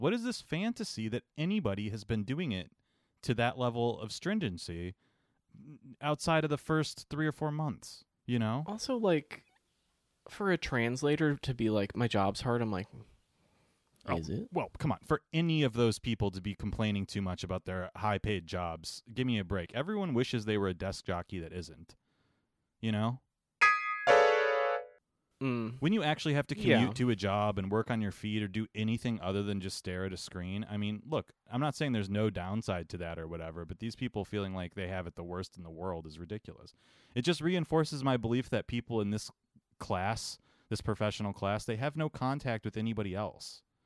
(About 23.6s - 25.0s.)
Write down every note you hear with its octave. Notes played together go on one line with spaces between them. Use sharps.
D#6 G#6 B6 C7 D7 D#7
G#4 A4 B4 C#5 D5 F5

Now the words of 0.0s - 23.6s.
What is this fantasy that anybody has been doing it to that level of stringency outside of the first three or four months? You know? Also, like, for a translator to be like, my job's hard, I'm like, Oh, Is it? Well, come on. For any of those people to be complaining too much about their high paid jobs, give me a break. Everyone wishes they were a desk jockey that isn't. You know?